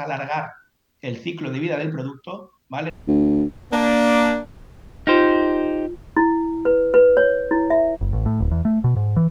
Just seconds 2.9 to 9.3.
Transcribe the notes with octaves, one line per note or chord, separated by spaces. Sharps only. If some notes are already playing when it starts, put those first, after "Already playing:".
D2
A#3 D4
D#4 F4 G4 C5
E4
B4
B4
C#5
E4
E5
F#1
A1
A2
D1
E2
A3
B2
G#2
E3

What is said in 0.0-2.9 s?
alargar el ciclo de vida del producto, ¿vale?